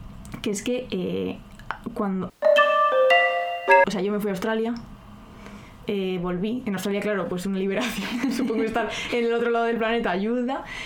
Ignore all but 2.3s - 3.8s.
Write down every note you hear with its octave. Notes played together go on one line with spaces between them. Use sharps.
D5 D#5
D6 A6 E7 G7
C5
F5 B6 F7
G4 C#5 A#5 G#6 C7 E7